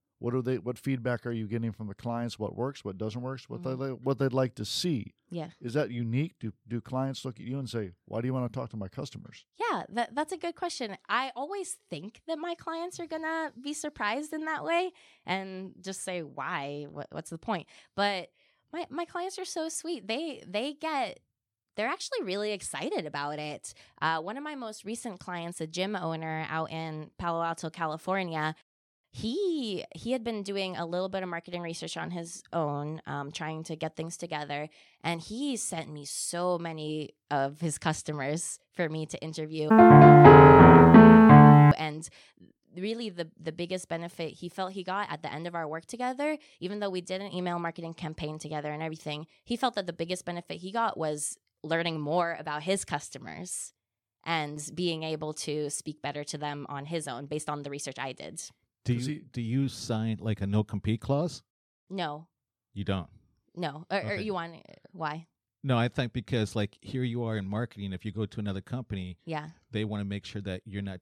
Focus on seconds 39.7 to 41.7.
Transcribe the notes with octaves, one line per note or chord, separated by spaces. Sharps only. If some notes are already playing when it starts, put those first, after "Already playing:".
Already playing: A3
F4
D3
F4
F1 G#4
E2
A3
D3